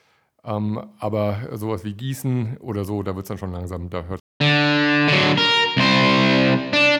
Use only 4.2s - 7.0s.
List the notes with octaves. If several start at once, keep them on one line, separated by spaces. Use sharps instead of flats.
D3
D3 F#3
A#4
C2 C5
D4